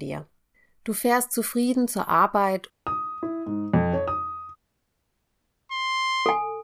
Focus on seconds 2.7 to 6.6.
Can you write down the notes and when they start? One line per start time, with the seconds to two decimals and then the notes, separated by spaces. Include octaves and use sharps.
2.87 D#6
3.23 E4
3.46 G#2
3.74 F2
3.93 C#5
4.08 D#6
5.72 C6
6.26 A4 G#5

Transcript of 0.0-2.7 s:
dir. Du fährst zufrieden zur Arbeit